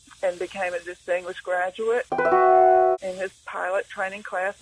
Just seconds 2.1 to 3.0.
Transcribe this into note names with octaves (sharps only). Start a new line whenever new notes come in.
G5
B4
E5
F#4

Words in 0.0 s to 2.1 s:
and became a distinguished graduate